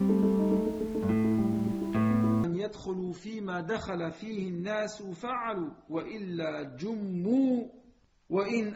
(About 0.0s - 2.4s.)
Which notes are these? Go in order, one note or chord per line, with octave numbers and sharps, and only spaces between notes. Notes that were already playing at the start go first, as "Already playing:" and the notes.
Already playing: G3 C4
A3
A3
D#4
A3
A3
A3
A3
G2
A2 E4
E4
G3
G3
E4
E4
A2 B4
B3
E4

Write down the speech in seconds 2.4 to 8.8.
أن يدخلوا فيما دخل فيه الناس فعلوا وإلا جموا. وإن